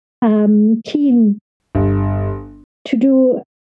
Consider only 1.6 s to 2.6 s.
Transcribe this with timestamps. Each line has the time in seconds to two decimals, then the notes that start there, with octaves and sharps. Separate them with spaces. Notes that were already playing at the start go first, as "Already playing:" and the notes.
1.75 G1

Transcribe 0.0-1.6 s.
um, keen